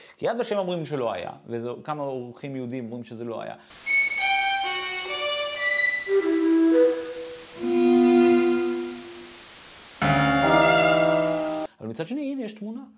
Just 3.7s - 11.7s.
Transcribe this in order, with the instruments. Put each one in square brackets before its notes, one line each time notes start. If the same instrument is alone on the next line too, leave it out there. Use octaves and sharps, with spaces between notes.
[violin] C#7
G5
F#4
D5
B6
[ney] G4
E4
E4
B4
[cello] B3 F4
[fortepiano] D2 [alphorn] C#4 [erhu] F5
[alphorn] E3 [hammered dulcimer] D#4 G4 D5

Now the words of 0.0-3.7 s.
כי יד ושם אומרים שלא היה, וכמה אורחים יהודים אומרים שזה לא היה.